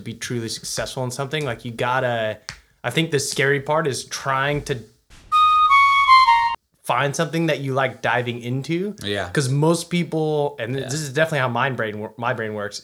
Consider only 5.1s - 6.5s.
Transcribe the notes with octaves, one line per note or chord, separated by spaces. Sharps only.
D#6
C#6
C6
A#5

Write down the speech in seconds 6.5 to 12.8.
find something that you like diving into. Yeah. Because most people, and this is definitely how my brain my brain works.